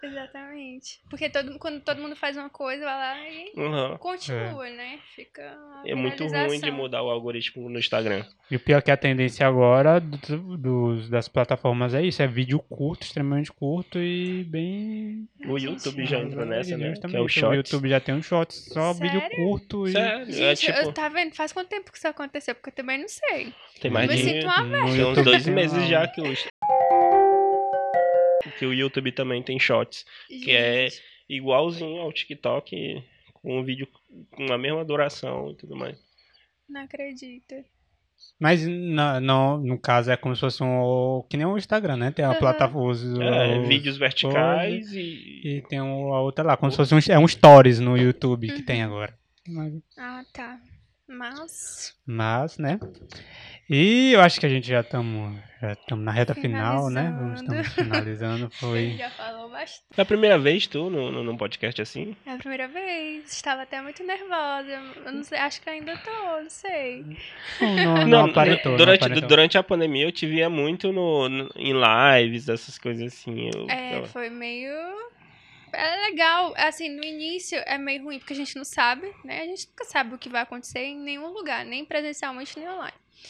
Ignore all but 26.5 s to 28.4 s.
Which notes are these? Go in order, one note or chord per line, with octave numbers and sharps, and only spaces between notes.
G#5
C5 G5
F5
F4 G5
F5
G4 G5
C#5
C#5
C#5
C5 F5
C5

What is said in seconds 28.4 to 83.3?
que o YouTube também tem shorts. Que é Gente, igualzinho ao TikTok, com um vídeo com a mesma duração e tudo mais. Não acredito. Mas na- no, no caso é como se fosse um... que nem o Instagram, né? Tem a Aham. plataforma... os- É, os- vídeos verticais e. E tem um- a outra lá, como se fosse um, é um stories no YouTube que tem agora. Mas, Ah, tá. Mas. mas, né? E eu acho que a gente já estamos já estamos na reta final, né? Vamos Finalizando. estamos finalizando. Ele Foi já falou bastante. É a primeira vez tu no, no, num podcast assim? É a primeira vez. Estava até muito nervosa. Eu não sei, acho que ainda tô, não sei. não, não, aparentou, não durante, aparentou. durante a pandemia eu te via muito no, no- em lives, essas coisas assim. Eu, É, eu- foi meio. É legal, assim, no início é meio ruim porque a gente não sabe, né? A gente nunca sabe o que vai acontecer em nenhum lugar, nem presencialmente nem online.